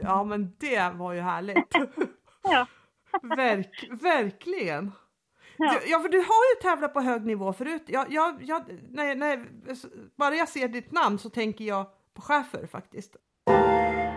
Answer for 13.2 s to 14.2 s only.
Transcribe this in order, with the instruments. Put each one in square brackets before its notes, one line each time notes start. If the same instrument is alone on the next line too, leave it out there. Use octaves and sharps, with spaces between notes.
[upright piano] D#2 A2 [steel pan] G4 B4 [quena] F5 [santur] A5 A#5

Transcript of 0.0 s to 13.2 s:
Ja, men det var ju härligt. Ja, Verk, verkligen. Ja. Ja, för du har ju tävlat på hög nivå förut. Jag, jag, jag, nej, nej, bara jag ser ditt namn så tänker jag på chefer faktiskt.